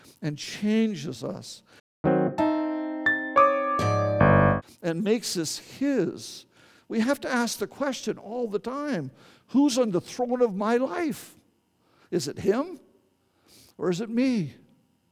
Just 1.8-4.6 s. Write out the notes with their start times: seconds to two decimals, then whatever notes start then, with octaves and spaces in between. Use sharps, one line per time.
2.04 D#3 F#3 C4
2.38 C4 D#4 E5 A5
3.06 A6
3.36 C#5 D6 D#6
3.79 G#2 F3 D5
4.20 G1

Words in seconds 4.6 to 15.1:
and makes us his. We have to ask the question all the time, who's on the throne of my life? Is it him or is it me?